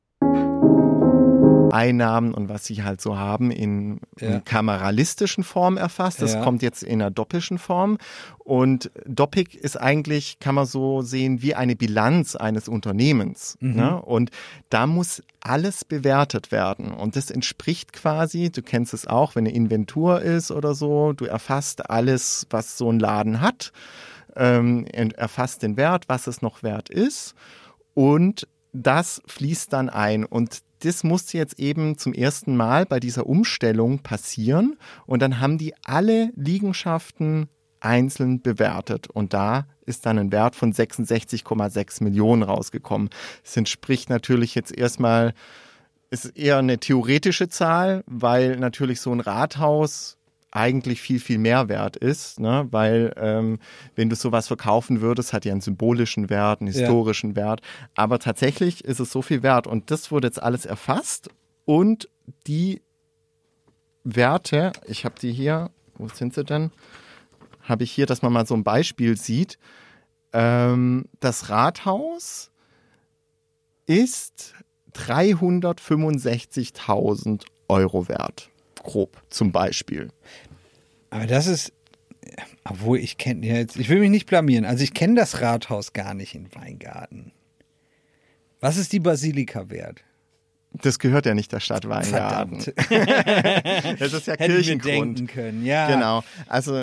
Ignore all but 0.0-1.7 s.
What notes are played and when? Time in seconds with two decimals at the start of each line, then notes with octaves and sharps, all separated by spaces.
0.22 E2 C#4
0.62 C3 D#3 G#3 D#4
0.70 C#4
0.77 D#4
1.02 E2 C4
1.42 C3 D#3 G#3